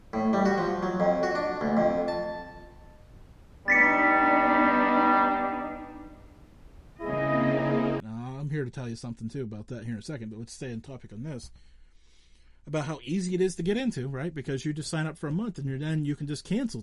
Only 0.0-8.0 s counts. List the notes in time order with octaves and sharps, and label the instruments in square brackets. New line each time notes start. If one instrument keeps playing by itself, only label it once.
[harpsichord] A2
G3
F#4
F3
F#3
F2
F#4
D4
D2
F2
A5
[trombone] G3 [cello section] B3 D4 D#4 [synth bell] A6 B6 C#7
[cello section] C#3 D#5 [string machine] A#3 C4 D#4 [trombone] E4 [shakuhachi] G#4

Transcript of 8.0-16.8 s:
Now, I'm here to tell you something too about that here in a second, but let's stay on topic on this about how easy it is to get into, right? Because you just sign up for a month and you're then you can just cancel